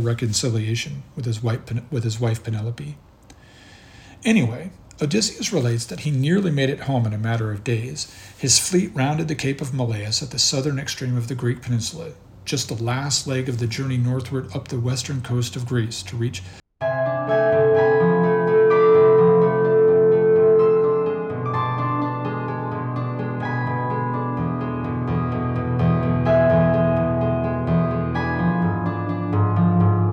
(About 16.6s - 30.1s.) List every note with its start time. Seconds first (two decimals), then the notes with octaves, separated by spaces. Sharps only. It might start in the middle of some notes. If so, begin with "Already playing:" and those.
16.81 C3 E5 G#5
17.06 D4
17.27 A3 E5 G#5
17.52 C3
17.75 C3 G#5 B5
18.00 F3
18.23 A3
18.47 A3
18.70 D4 B5 D6
18.94 C3
19.18 F3
19.41 A3
19.64 D4
19.88 C3
20.11 A3
20.36 C3
20.59 G#3 C6 E6
20.83 D4
21.06 G#3
21.30 B2
21.45 D6
21.53 B2 A5 C6
21.78 D4
22.01 D4
22.25 G#3
22.48 G#3
22.71 B2
22.96 D4
23.19 G#3
23.40 B2 G#5 B5
23.67 B2
23.90 G#3
24.13 D4
24.37 E2
24.61 G#3
24.84 B2
25.07 E2
25.32 B2
25.56 B2
25.79 E2
26.03 B2
26.25 G#3 E5 G#5
26.50 E2
26.74 G#3
26.96 B2
27.21 G#3
27.44 G#3
27.67 E2
27.91 G#3
28.14 D4 G#5 B5
28.39 F3
28.62 G#2
28.86 D4
29.09 D4
29.32 G#2
29.56 F3
29.80 G#2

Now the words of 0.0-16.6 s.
reconciliation with his wife, with his wife Penelope. Anyway, Odysseus relates that he nearly made it home in a matter of days. His fleet rounded the Cape of Malea at the southern extreme of the Greek peninsula, just the last leg of the journey northward up the western coast of Greece to reach